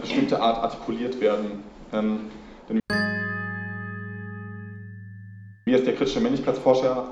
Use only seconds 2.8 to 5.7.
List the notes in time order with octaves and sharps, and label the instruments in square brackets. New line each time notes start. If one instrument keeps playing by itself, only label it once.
[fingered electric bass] G#2 F#3 [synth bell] G#3 [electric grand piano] G#4 [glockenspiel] G#6 A6